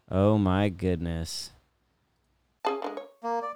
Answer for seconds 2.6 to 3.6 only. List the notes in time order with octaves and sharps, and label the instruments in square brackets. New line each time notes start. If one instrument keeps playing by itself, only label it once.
[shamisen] C#4 G#4 A5
D3 F3 G#3
C#5
[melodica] A#3
D5